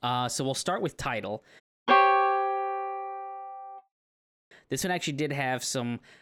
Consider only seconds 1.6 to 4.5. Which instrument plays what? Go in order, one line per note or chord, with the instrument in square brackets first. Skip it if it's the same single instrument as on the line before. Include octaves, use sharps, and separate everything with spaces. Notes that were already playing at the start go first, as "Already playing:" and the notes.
[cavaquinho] G4 C5 C#5 C#6